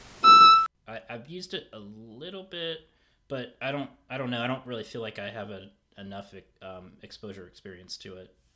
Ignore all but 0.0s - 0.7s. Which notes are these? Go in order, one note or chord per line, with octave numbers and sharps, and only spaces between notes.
E6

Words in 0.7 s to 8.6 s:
I, I've used it a little bit, but I don't I don't know. I don't really feel like I have a, enough um, exposure experience to it